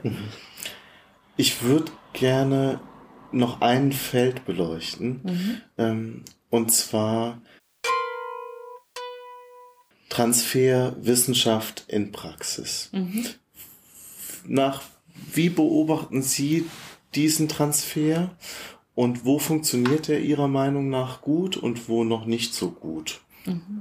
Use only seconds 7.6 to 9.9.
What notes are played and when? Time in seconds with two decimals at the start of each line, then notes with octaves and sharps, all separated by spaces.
7.84 A#4 B4 B5 C6
8.96 B4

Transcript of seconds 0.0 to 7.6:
Mhm. Ich würde gerne noch ein Feld beleuchten, mhm. ähm, und zwar